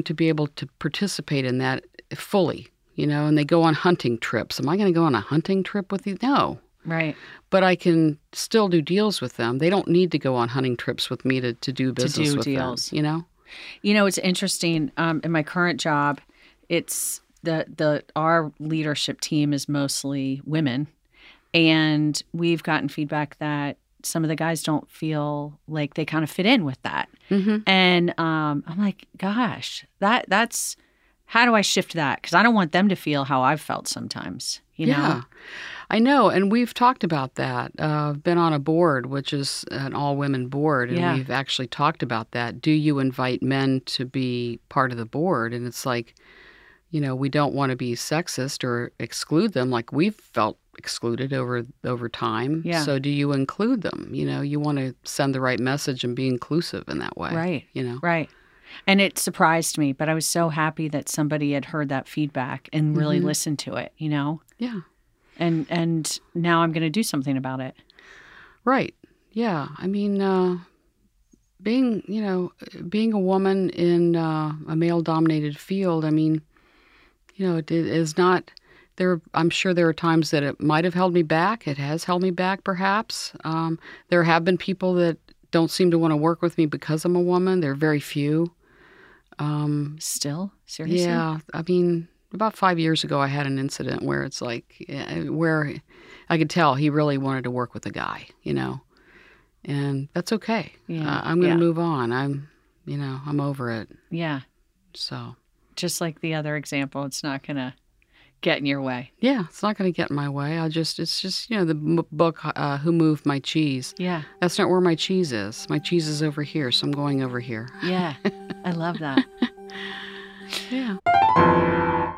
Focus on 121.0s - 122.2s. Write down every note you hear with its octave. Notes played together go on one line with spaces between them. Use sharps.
F5
G5
A5
B5
G1 F2 E3 C6